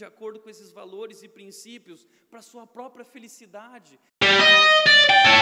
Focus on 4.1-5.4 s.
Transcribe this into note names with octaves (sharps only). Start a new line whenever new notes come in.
G3
D#5
D5
G5
A4 C#5